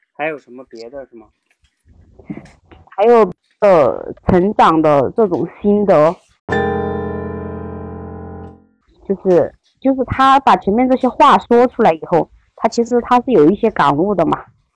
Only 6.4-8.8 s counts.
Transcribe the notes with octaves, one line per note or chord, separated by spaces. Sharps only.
F1 G#3 A#4 G5 A6